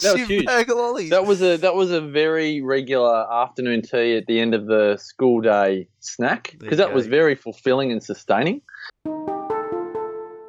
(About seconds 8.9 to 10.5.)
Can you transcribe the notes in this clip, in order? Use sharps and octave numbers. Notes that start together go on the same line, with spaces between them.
D#4
G4
A4
F4
A4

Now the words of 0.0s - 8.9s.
massive huge. bag of lollies. That was a that was a very regular afternoon tea at the end of the school day snack There because that was very fulfilling and sustaining.